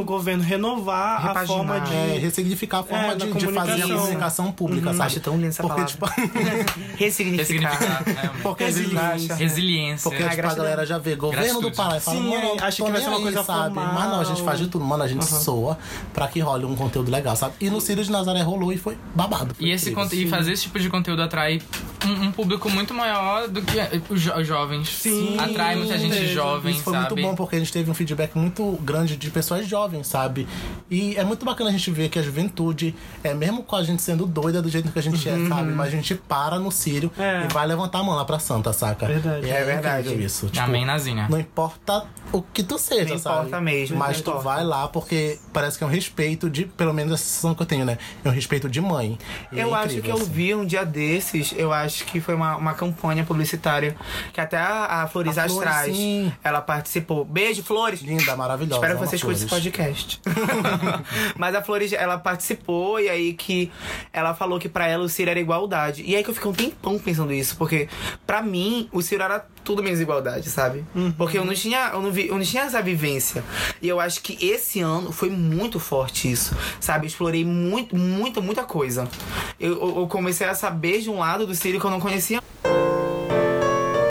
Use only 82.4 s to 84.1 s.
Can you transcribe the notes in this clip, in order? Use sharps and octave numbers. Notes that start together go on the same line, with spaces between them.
D3 F3 A#3 C5
C3 F3 A3 D5
C#5
A#3 D5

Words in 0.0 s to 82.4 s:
no governo, renovar a Repaginar. forma de. É, ressignificar a forma É, de, de fazer a comunicação. pública, sabe? Acho tão linda essa Porque, palavra. tipo, Ressignificar. Ressignificar. é, porque Resiliência. Resiliência. Porque tipo, a galera já vê governo Gratitude. do Pará e fala, Sim, mano, acha que vai ser uma coisa sabe? formal. Mas não, a gente faz de tudo, mano, a gente soa pra que role um conteúdo legal, sabe? E no Círio de Nazaré rolou e foi babado. foi E, esse e fazer esse tipo de conteúdo atrai um, um público muito maior do que os jovens. Sim. Atrai muita gente Sim, jovem, Isso foi sabe? muito bom porque a gente teve um feedback muito grande de pessoas jovens, sabe? E é muito bacana a gente ver que a juventude, é mesmo com a gente sendo doida do jeito que a gente é, sabe? Mas a gente para no Sírio É. e vai levantar a mão lá pra Santa, saca? Verdade. E É verdade. incrível isso. Tipo, Amém, Nazinha. Não importa o que tu seja, Não sabe? importa mesmo, Mas não tu importa. vai lá porque parece que é um respeito de, pelo menos a sensação que eu tenho, né? É um respeito de mãe. E é Eu acho incrível, que eu assim. vi um dia desses, eu acho que foi uma, uma campanha publicitária que até a, a Flores A Flores, Astrais sim. ela participou. Beijo, Flores! Linda, maravilhosa. Espero que amo você escute esse flores. podcast. Mas a Flores, ela participou e aí que ela falou que pra ela o Ciro era igualdade. E aí que eu fiquei um tempão pensando isso, porque pra mim o Ciro era tudo menos igualdade, sabe? Porque eu não tinha, eu não vi, eu não tinha essa vivência. E eu acho que esse ano foi muito forte isso, sabe? Eu explorei muito, muita, muita coisa. Eu, eu- eu comecei a saber de um lado do Ciro que eu não conhecia